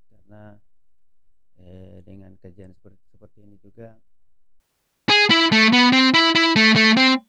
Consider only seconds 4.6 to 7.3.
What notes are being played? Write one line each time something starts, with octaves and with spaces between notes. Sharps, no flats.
G#4
E4
A3
B3
C4
E4
E4
A3
A3
C4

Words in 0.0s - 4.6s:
Karena eh, dengan kejadian seperti seperti ini juga